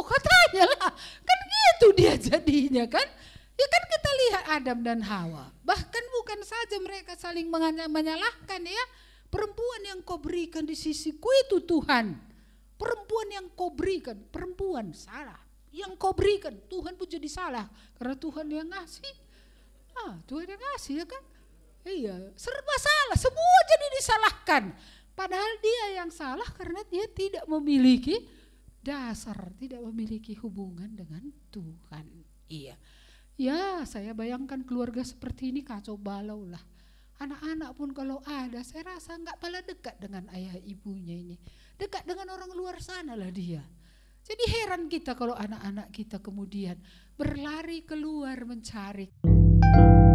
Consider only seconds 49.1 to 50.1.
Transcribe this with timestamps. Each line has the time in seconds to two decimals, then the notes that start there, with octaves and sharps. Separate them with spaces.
49.24 A1 G2 E3
49.63 G5
49.74 A1 G2 E3 F5